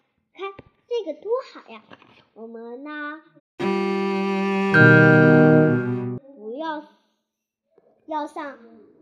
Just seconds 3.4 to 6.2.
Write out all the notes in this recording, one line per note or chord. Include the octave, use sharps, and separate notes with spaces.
G3 F4
B2 D#3 F6 G6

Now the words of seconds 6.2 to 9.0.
不要要像